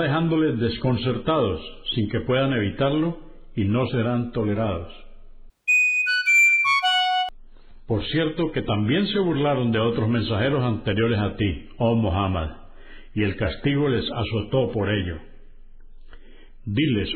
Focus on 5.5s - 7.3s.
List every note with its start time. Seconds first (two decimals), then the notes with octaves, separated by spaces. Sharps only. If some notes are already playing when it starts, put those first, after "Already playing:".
5.68 D#7
6.06 F#6
6.27 D7
6.64 C#6
6.83 F#5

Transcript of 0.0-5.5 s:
dejándoles desconcertados sin que puedan evitarlo y no serán tolerados.